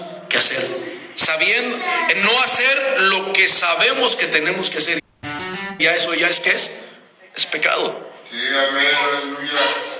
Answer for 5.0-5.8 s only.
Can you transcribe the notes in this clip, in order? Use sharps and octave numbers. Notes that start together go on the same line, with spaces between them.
D3
F#3
G3